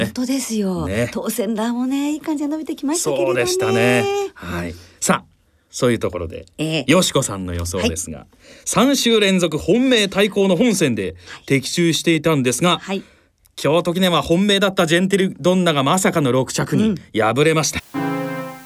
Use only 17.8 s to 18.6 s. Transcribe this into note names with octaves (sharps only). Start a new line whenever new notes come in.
C#3 E3 C4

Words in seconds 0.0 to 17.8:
本当ですよ。ね、当選ラーもね、いい感じで伸びてきましたけれども、ね、そうでしたね。はい。さあ、そういうところで、えー、よしこさんの予想ですが、はい、3週連続本命対抗の本戦で的中していたんですが、はい、京都記念は本命だったジェンティルドンナがまさかの6着に敗れました。